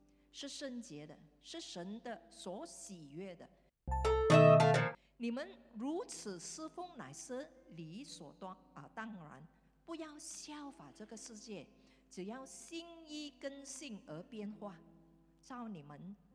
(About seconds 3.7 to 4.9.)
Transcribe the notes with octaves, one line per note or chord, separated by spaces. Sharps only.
C2 A5
A4 A#5
B2 D#3 A3 D#5 E5
A3 F5
A#2 F3